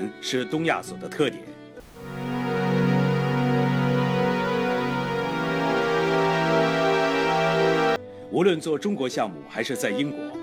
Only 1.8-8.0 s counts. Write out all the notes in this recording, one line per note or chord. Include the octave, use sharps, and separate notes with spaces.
C#3 F#3 B3 A#4
B4
E3 A#3 C#4 A#4
G4
A#4
E5
G5